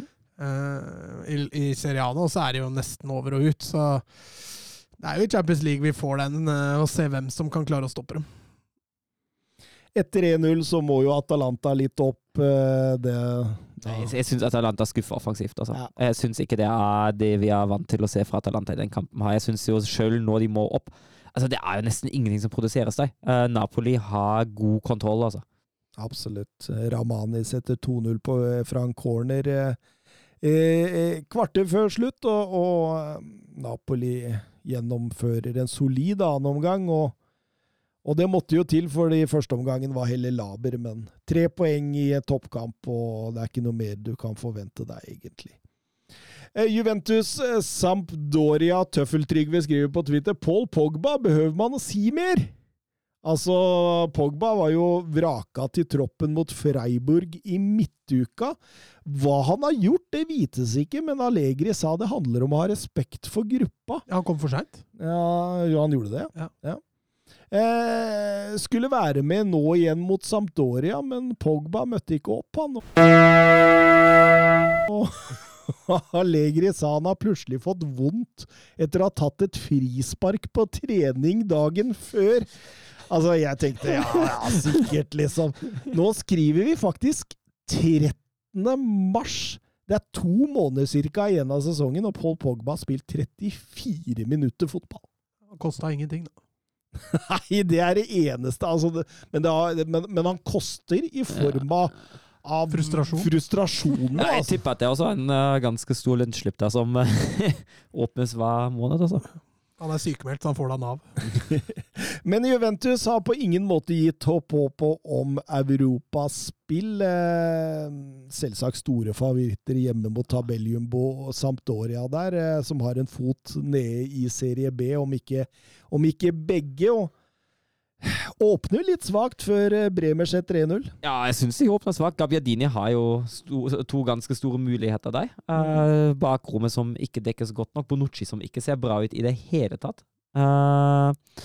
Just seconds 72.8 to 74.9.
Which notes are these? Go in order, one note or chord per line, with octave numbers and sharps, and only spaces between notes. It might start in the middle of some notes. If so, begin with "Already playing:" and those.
E3 E5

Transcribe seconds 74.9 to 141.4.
Og Allegri sa han har plutselig fått vondt etter å ha tatt et frispark på trening dagen før. Altså, jeg tenkte ja, ja, sikkert, liksom. Nå skriver vi faktisk 13. mars. Det er to måneder cirka igjen av sesongen, og Paul Pogba har spilt 34 minutter fotball. Kosta ingenting, da. Nei, det er det eneste. Altså, det, men, det har, men, men han koster i form av, av Frustrasjon. frustrasjonen. Ja, jeg Altså. tipper at det er også en uh, ganske stor lønnsslipp der som eh, åpnes hver måned. Altså. Han er sykemeldt, så han får da Nav. Men Juventus har på ingen måte gitt håp håp om europaspill. Selvsagt store favoritter hjemme mot tabelljumbo og Sampdoria der, eh, som har en fot nede i serie B, om ikke, om ikke begge. og Åpner litt svakt før eh, Bremer setter 1-0. Ja, jeg syns de åpner svakt. Gabbiadini har jo sto, to ganske store muligheter der. Uh, bakrommet som ikke dekkes godt nok. Bonucci som ikke ser bra ut i det hele tatt. Uh,